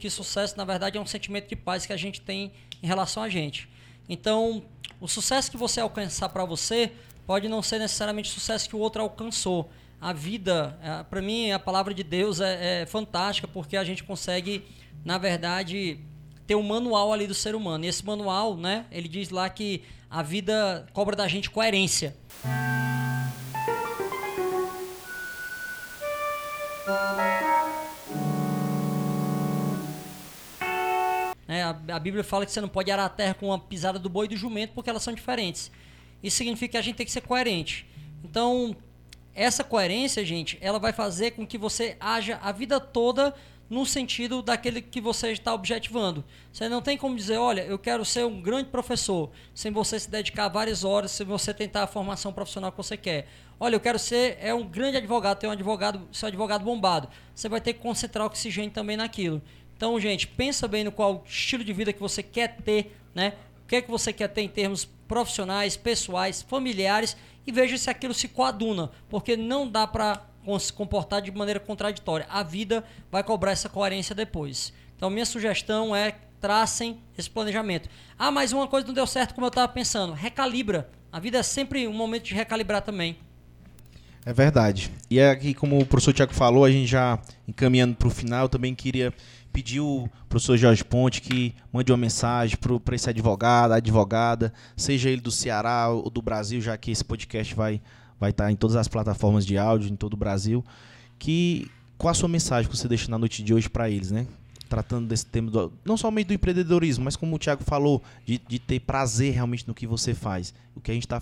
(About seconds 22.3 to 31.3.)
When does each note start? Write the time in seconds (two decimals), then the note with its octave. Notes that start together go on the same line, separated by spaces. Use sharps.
22.44 C3 A3 B3 G4
23.55 A5
23.68 A#4
23.85 D6
24.00 G4
24.12 C6
24.23 G#5
24.38 F#4
24.52 F#4
25.04 F#6
26.01 D5
26.87 G3 F6
27.18 C#5 E5 G#5 A#5
27.41 D#4
28.08 D3 D#3 F#3 G#3 F#4
30.61 F#4 A4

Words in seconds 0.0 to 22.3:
que sucesso, na verdade, é um sentimento de paz que a gente tem em relação a gente. Então, o sucesso que você alcançar para você pode não ser necessariamente o sucesso que o outro alcançou. A vida, é, para mim, a palavra de Deus é, é fantástica porque a gente consegue, na verdade, ter um manual ali do ser humano. E esse manual, né, ele diz lá que a vida cobra da gente coerência.